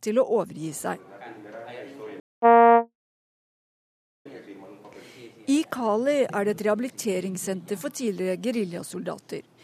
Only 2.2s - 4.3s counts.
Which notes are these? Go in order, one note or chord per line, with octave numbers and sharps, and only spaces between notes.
A#3